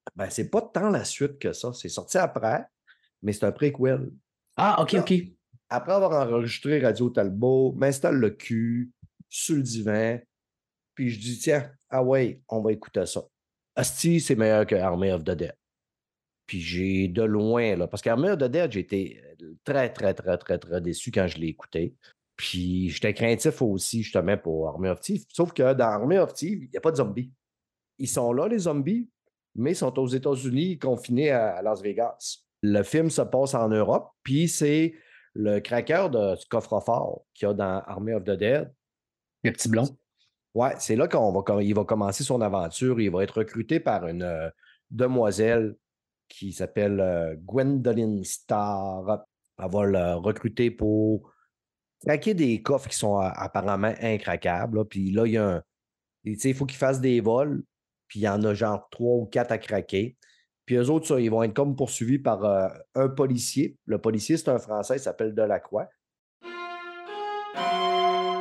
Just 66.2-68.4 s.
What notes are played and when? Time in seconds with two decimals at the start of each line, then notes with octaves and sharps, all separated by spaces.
66.43 F4
67.10 G#4
67.55 F#3 F5 C6